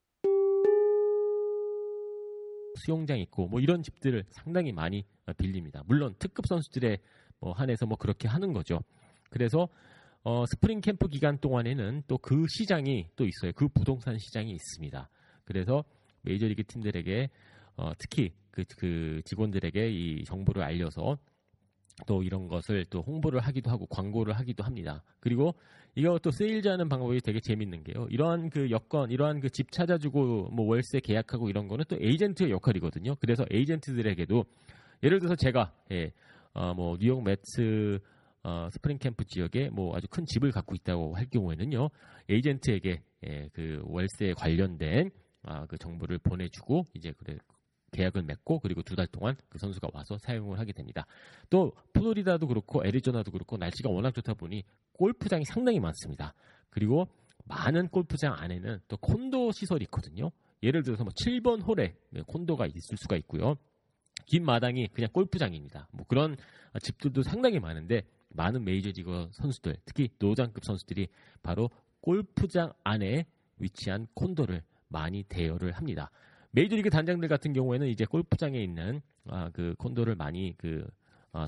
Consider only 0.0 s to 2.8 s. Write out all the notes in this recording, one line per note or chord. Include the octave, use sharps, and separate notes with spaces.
G4
G#4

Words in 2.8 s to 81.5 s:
수영장 있고 뭐 이런 집들을 상당히 많이 빌립니다. 물론 특급 선수들의 뭐 한해서 뭐 그렇게 하는 거죠. 그래서 어, 스프링 캠프 기간 동안에는 또그 시장이 또 있어요. 그 부동산 시장이 있습니다. 그래서 메이저리그 팀들에게 어, 특히 그, 그 직원들에게 이 정보를 알려서 또 이런 것을 또 홍보를 하기도 하고 광고를 하기도 합니다. 그리고 또 세일즈하는 방법이 되게 재밌는 게요. 이러한 그 여건, 이러한 그집 찾아주고 뭐 월세 계약하고 이런 거는 또 에이전트의 역할이거든요. 그래서 에이전트들에게도 예를 들어서 제가 예, 어, 뭐 뉴욕 메츠 어, 스프링 캠프 지역에 뭐 아주 큰 집을 갖고 있다고 할 경우에는요 에이전트에게 예, 그 월세에 관련된 아, 그 정보를 보내주고 이제 그래 계약을 맺고 그리고 두달 동안 그 선수가 와서 사용을 하게 됩니다. 또 플로리다도 그렇고 애리조나도 그렇고 날씨가 워낙 좋다 보니 골프장이 상당히 많습니다. 그리고 많은 골프장 안에는 또 콘도 시설이 있거든요. 예를 들어서 뭐 7번 홀에 콘도가 있을 수가 있고요. 긴 마당이 그냥 골프장입니다. 뭐 그런 집들도 상당히 많은데 많은 메이저리그 선수들, 특히 노장급 선수들이 바로 골프장 안에 위치한 콘도를 많이 대여를 합니다. 메이저리그 단장들 같은 경우에는 이제 골프장에 있는 아, 그 콘도를 많이 그 아,